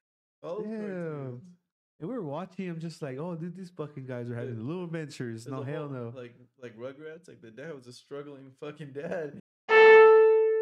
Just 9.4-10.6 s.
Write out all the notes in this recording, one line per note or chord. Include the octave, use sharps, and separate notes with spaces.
A4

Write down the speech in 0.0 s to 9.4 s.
Those Damn. Cartoons. And we were watching them just like, oh, dude, these fucking guys are having little adventures. There's No, hell whole- no. Like like Rugrats, like the dad was a struggling fucking dad.